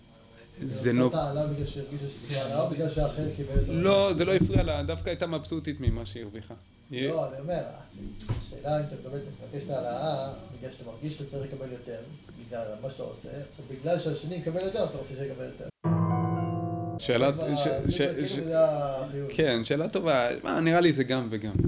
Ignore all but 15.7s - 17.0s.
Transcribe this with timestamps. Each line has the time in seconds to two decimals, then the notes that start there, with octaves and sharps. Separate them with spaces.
15.84 A#1 G#2 E3 B5
15.97 C6
16.10 F#5
16.23 F#5
16.36 F5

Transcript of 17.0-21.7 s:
שאלה... כאילו כן, שאלה טובה. נראה לי זה גם וגם.